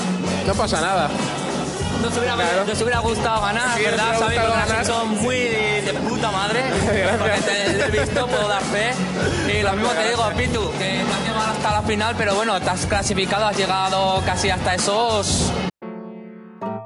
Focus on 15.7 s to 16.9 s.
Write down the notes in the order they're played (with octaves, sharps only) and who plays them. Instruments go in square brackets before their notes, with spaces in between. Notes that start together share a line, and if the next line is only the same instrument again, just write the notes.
[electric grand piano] F3 F#3 A3
[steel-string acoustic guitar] A2 G3 [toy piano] E5 A#5 D6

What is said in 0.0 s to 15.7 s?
no pasa nada. Nos hubiera, nos hubiera gustado ganar, Sí, ¿verdad? Sabéis ganar. sido muy de puta madre. porque te he visto, puedo dar fe. Y lo mismo te digo, Pitu, que no has llegado hasta la final, pero bueno, te has clasificado, has llegado casi hasta esos